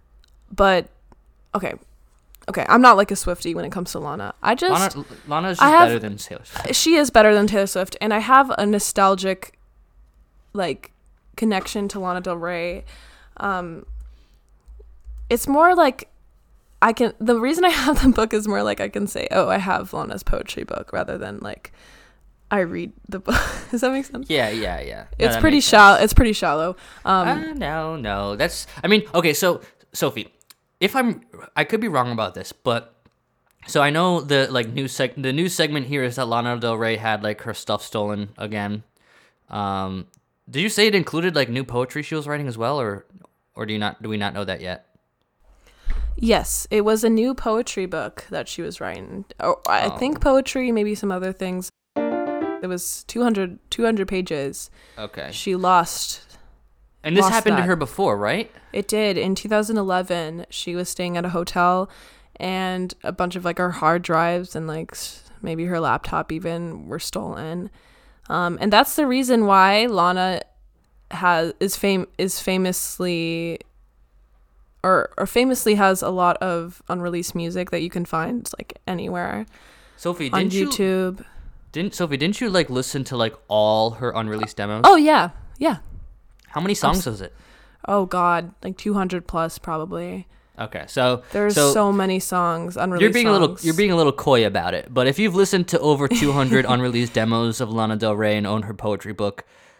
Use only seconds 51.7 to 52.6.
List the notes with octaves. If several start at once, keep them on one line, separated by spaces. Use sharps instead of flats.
A#3 D4
D4 F4
D4 F4
E4 G4